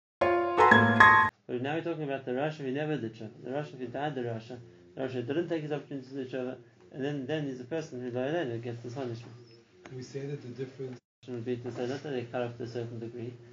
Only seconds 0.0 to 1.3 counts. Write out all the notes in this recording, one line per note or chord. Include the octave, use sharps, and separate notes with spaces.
F4 C#5
F#4 A4 B4 G#5 A#5 C6
A2 A#3 G#6
A5 C6 C#6 D#6 G#6 A#6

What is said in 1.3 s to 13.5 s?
But now we're talking about the Rasha who never did tshuva, the Rasha who died the Rasha, the Rasha didn't take his opportunity to do tshuva, and then then there's a person who who gets this punishment. We say that the difference? would be to say not that they cut off to a certain degree,